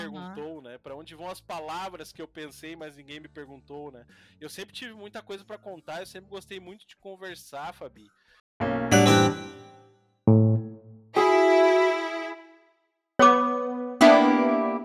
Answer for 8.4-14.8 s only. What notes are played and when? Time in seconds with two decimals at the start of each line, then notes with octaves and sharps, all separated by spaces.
8.60 B1 A#3 C#4
8.92 A2 F#3 G3 D4 D5 F#6
9.06 F#1 E3 C4 G4 G5
10.27 A2
11.16 E4 F#4 G#4
13.19 B3 C#5 D6
14.01 A#3 B3 D4 E4 G4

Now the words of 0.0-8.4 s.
perguntou, né? Para onde vão as palavras que eu pensei, mas ninguém me perguntou, né? Eu sempre tive muita coisa para contar, eu sempre gostei muito de conversar, Fabi